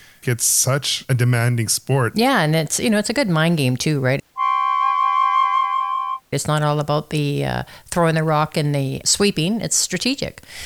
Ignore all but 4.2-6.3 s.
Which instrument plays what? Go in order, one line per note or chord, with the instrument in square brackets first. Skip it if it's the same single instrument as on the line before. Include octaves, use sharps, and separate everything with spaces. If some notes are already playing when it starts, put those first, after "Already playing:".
[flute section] G5 C6 C#6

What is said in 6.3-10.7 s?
It's not all about the uh, throwing the rock and the sweeping. It's strategic.